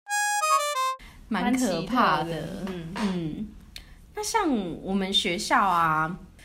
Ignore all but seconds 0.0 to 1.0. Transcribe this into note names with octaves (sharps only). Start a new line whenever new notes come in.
G#5
D#5
C#5
D5
C5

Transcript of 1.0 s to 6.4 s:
蛮可怕的。嗯嗯，那像我们学校啊。